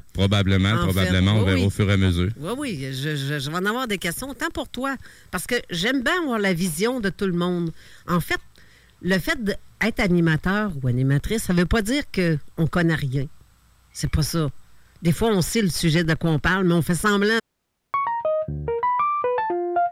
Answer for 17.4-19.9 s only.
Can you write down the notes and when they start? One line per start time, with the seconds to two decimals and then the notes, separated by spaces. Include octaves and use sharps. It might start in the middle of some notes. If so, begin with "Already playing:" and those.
17.94 C#6
18.07 A#5
18.25 D#5
18.48 D2
18.68 A#4
18.83 B5
18.99 D6
19.24 B4
19.38 A5
19.50 F4
19.76 F5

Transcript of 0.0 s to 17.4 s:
pro- probablement, probablement, on verra oui. au fur et à mesure. Oui, oui, je, je- je vais en avoir des questions, autant pour toi, parce que j'aime bien avoir la vision de tout le monde. En fait, le fait d'être animateur ou animatrice, ça ne veut pas dire qu'on ne connaît rien. C'est pas ça. Des fois, on sait le sujet de quoi on parle, mais on fait semblant de